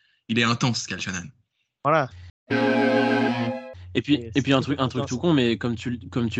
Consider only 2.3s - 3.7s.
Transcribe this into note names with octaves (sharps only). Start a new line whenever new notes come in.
A#2 B3 C#4 G#4 C5 E5 G#5 G6